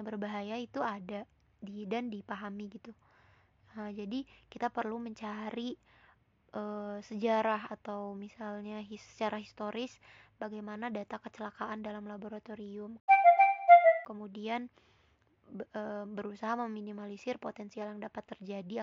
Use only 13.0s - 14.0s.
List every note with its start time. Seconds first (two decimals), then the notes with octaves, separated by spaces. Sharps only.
13.09 G5
13.24 F5
13.38 G5
13.68 F5
13.84 E5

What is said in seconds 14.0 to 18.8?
Kemudian berusaha meminimalisir potensial yang dapat terjadi